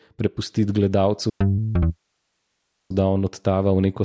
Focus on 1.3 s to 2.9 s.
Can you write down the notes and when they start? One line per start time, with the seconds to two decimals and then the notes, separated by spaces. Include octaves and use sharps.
1.41 G2
1.58 A2
1.75 F2
1.82 E2